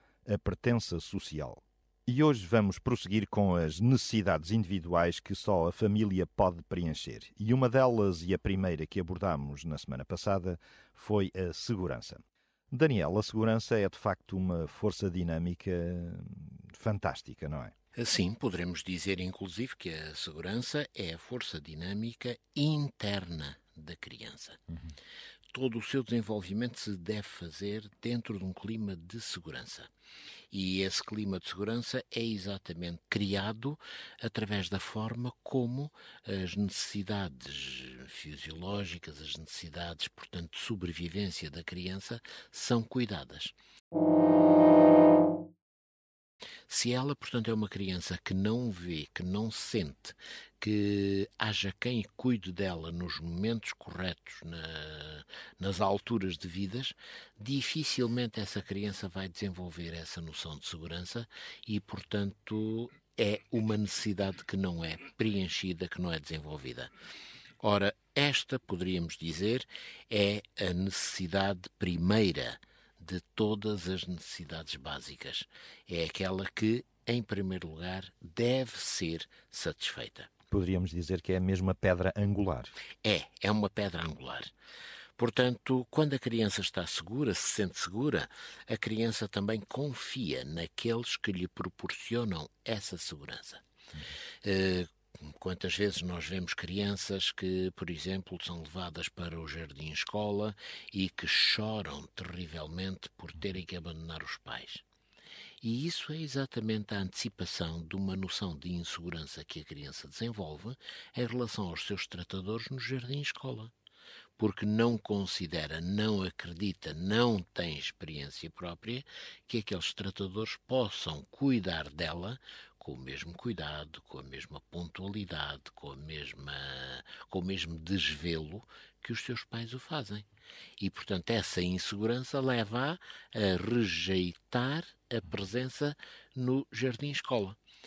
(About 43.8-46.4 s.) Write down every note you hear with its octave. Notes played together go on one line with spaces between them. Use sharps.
G2 E3 F3 D#4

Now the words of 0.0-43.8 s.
a pertença social. E hoje vamos prosseguir com as necessidades individuais que só a família pode preencher. E uma delas, e a primeira que abordamos na semana passada, foi a segurança. Daniel, a segurança é de facto uma força dinâmica fantástica, não é? Assim, poderemos dizer, inclusive, que a segurança é a força dinâmica interna da criança. Uhum. Todo o seu desenvolvimento se deve fazer dentro de um clima de segurança. E esse clima de segurança é exatamente criado através da forma como as necessidades fisiológicas, as necessidades, portanto, de sobrevivência da criança são cuidadas.